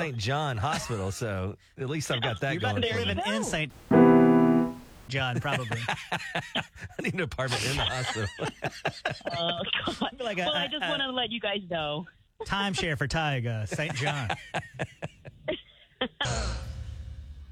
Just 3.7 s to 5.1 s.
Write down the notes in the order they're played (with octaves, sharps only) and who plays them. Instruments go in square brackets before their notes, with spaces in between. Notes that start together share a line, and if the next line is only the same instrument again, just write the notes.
[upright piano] C3 E3 B3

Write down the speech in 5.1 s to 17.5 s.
John, probably. I need an apartment in the hospital. Oh, God. like a- well, I a- just a- wanted to let you guys know. Timeshare for Tyga, St. John.